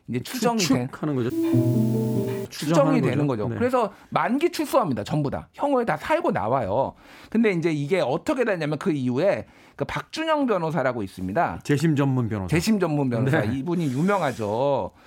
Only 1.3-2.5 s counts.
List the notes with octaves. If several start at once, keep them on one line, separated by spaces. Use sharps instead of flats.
E4
B2
A3
A4
G3